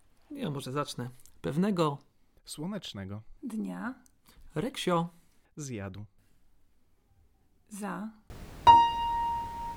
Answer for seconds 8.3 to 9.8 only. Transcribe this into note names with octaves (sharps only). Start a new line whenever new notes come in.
A#5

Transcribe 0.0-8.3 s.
Ja może zacznę. Pewnego słonecznego dnia Reksio zjadł za